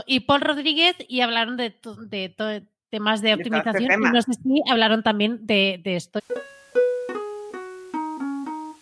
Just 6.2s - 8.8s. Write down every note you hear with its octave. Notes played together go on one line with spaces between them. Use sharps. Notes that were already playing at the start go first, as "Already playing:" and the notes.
B4
C#5
B4
F#4
G#4
F#4
D#4
C#4
D#4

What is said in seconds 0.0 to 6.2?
Y Paul Rodríguez y hablaron de, de temas de este optimización. tema. y no sé si hablaron también de, de esto.